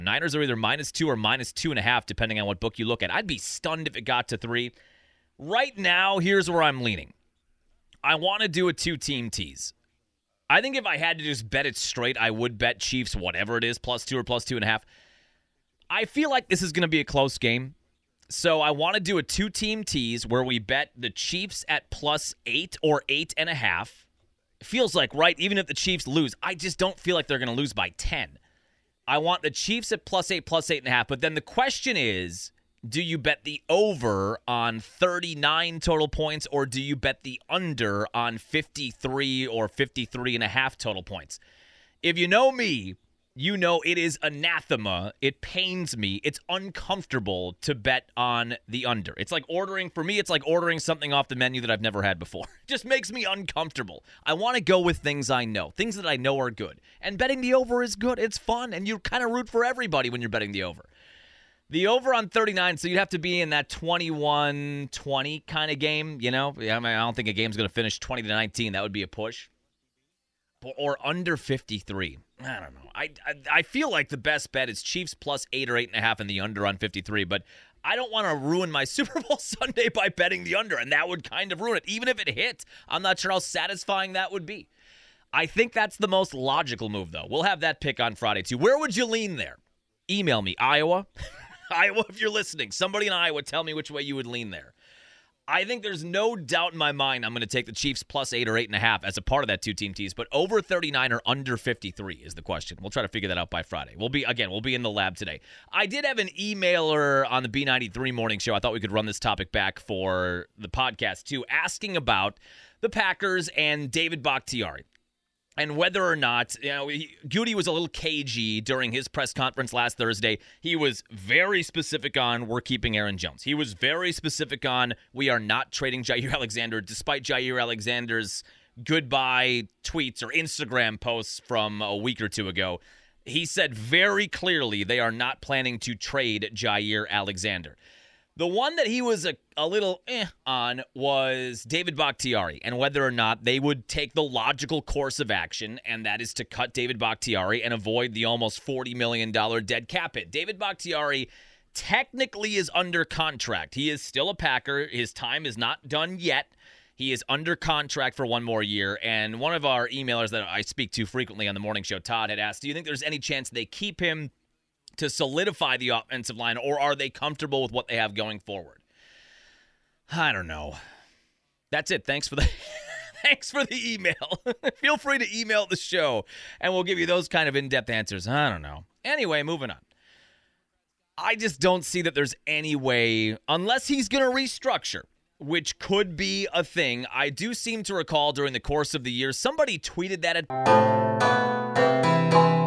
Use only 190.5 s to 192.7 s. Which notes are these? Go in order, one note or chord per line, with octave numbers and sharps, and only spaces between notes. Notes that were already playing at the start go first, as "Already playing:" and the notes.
Already playing: C3 C4
A2 A3 F4 A4 C5 F5 A5
B2 B3 G#4 B4 F5
C3 C4 G#4 B4 F5
E3 E4
E3 E4 F4 B4 E5 G#5 C6